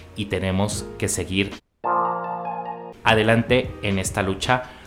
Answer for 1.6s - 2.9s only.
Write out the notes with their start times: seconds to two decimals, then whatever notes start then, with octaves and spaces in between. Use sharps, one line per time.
1.84 A#2 F3 A#3 A5
2.05 A#5
2.24 A5
2.45 G#5
2.66 A#5